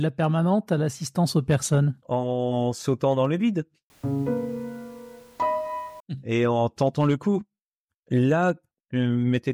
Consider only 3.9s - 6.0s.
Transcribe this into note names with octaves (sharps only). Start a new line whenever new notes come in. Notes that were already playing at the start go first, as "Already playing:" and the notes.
C#3
A#3 B4
D#5 B5